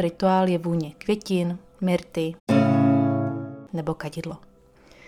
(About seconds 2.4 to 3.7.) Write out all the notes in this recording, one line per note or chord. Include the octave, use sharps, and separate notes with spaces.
A2 C#3 C#4